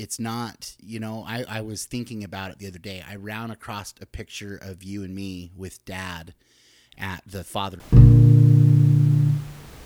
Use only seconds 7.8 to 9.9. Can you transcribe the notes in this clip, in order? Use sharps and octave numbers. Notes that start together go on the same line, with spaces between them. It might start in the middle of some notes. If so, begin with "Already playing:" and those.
A#2 D3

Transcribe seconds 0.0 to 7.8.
it's not you know I, I was thinking about it the other day i ran across a picture of you and me with dad at the father